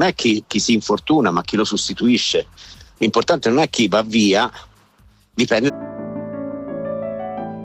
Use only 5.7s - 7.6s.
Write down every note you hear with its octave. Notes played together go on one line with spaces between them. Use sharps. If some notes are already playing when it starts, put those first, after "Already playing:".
Already playing: A2 E3 G3 C#4 D4 E4
D4
A2 E3 G3 D4
D4
C#4
D4
A2 E3 G3 C#5
D5
E5
F#5
A2 E3 G3 G5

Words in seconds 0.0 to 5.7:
è chi, chi, si infortuna, ma chi lo sostituisce. L'importante non è chi va via, dipende